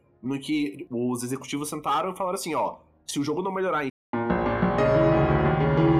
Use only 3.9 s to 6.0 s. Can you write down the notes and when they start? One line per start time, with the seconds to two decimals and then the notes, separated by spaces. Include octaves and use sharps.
4.13 A#2
4.30 A#1
4.46 A#2
4.62 A#1
4.78 C#3 D#5
4.95 E3
5.12 D2
5.28 D2
5.44 D#2
5.60 C#3
5.77 E3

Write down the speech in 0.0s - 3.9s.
No que os executivos sentaram e falaram assim, ó, se o jogo não melhorar em